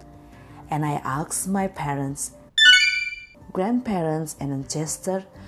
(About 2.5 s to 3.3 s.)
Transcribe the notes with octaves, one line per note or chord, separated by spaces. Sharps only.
A6
F#6
C#7
D7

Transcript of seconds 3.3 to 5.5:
grandparents, and ancestors